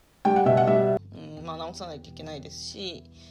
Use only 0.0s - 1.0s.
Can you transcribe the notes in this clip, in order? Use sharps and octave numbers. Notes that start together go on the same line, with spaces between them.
G3 G5
F#5
B2 E5
F#5
G3 E5